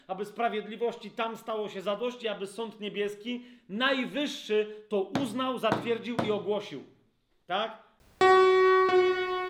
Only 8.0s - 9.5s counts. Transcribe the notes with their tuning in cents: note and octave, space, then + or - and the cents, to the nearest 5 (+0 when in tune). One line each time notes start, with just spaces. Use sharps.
F#4 +20
F#4 -20